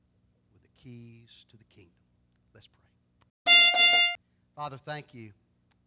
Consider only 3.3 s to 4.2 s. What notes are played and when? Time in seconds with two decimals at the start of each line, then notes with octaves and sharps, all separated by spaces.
3.48 F5
3.77 F5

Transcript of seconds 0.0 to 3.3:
with the keys to the kingdom. Let's pray.